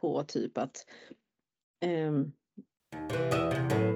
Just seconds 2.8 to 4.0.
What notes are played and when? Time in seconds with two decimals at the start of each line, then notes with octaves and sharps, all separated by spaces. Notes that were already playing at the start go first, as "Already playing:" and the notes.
2.92 D#2
3.10 C3 E3
3.31 E2 D#5 E5
3.51 E2 C3
3.70 F#2 A2 B3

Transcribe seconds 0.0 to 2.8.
på typ att um,